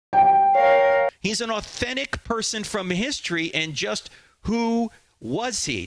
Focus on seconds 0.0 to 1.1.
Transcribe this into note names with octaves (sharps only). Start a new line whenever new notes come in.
G5
A#4 C#5 F5